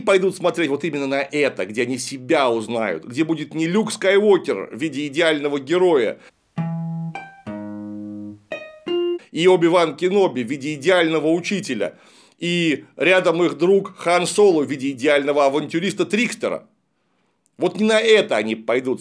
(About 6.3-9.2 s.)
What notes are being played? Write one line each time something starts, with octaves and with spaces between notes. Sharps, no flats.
E3
G5
G#2
D#5
F4